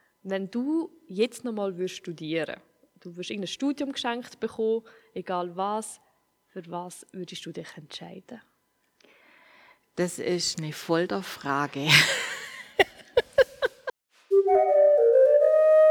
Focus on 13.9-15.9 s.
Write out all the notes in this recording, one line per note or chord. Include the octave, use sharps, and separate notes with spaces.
G4
F#5
D#5
D5
A#4
C5
D5
D#5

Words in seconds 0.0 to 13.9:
Wenn du jetzt nochmal studieren du wirst irgendein Studium geschenkt bekommen, egal was, für was würdest du dich entscheiden? Das ist eine Folterfrage.